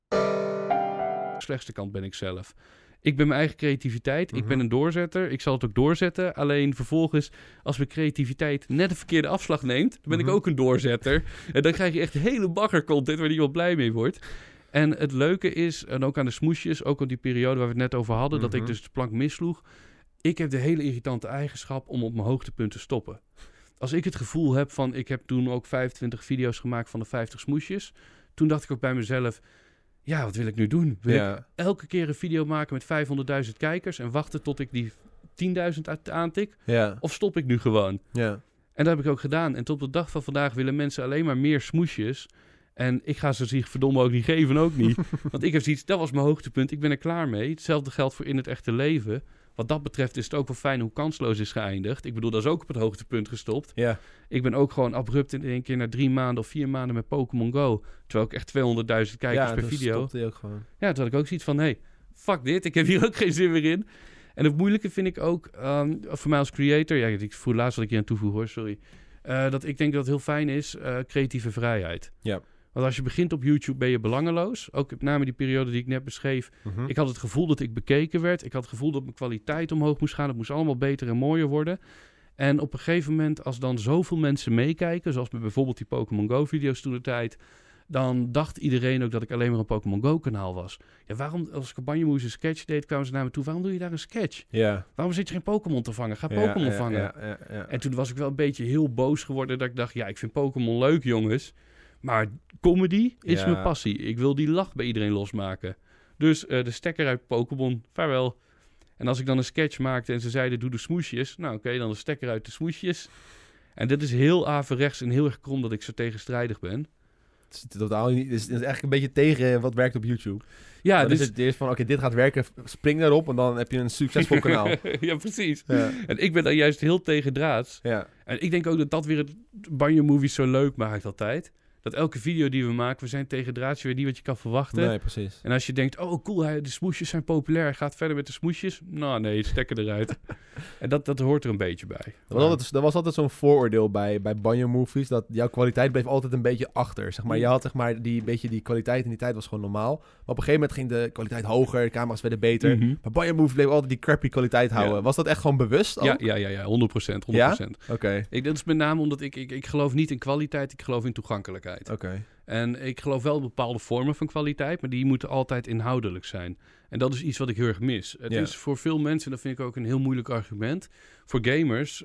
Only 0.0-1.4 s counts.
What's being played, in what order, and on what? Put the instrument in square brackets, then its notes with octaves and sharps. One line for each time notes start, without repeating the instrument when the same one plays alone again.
[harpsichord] C3 D#3 G3 [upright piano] A4 B4
[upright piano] F5 G5
E5 F#5